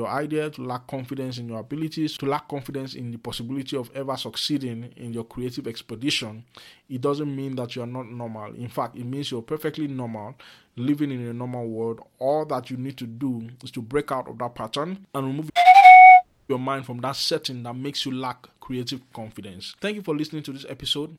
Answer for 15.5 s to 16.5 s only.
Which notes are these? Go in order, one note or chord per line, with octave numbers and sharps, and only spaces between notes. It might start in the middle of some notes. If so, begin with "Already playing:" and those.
F5
F#5
G5
F#5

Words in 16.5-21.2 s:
your mind from that setting that makes you lack creative confidence. Thank you for listening to this episode.